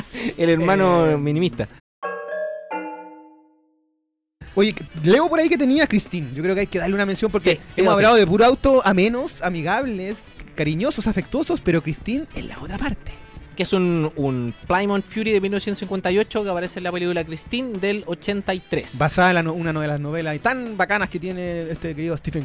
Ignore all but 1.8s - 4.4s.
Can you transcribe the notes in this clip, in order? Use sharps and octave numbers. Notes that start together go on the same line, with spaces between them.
A#4 B4 D5 G5 C#6
D5 D#5
D#4 B4 C5 F#5 A5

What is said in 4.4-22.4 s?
Oye, leo por ahí que tenía a Christine. Yo creo que hay que darle una mención porque Sí, hemos sí. hablado de puro auto amenos, amigables, cariñosos, afectuosos, pero Christine en la otra parte. Que es un, un Plymouth Fury de 1958 que aparece en la película Christine del 83. Basada en la no- una de las novelas tan bacanas que tiene este querido Stephen